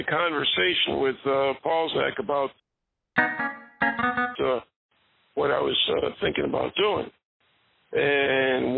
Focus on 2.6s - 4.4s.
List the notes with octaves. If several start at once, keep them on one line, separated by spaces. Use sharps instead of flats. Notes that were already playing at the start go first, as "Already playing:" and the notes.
B3 D#4
A#3 C#4
A#3 C#4
A#3
B3
B3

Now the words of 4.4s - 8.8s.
uh, what I was uh, thinking about doing. And